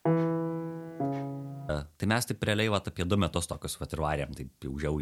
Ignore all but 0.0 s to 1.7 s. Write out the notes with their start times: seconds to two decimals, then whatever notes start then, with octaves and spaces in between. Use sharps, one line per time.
0.05 E3
1.00 C#3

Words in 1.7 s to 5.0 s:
tai mes taip realiai, va, apie 2 metus tokius, va, ir varėm, tai jau žiau